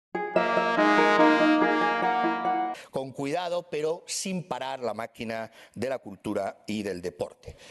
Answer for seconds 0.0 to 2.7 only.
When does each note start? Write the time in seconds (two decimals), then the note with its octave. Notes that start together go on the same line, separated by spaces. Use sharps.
0.15 G#4
0.36 A#3 E5
0.57 E5
0.77 G#3 D#4
0.98 A#4
1.19 A#3 D#4
1.40 D#4
1.62 A#3 G#4
1.81 G#5
2.02 A#3 F#5
2.24 E4
2.45 F#5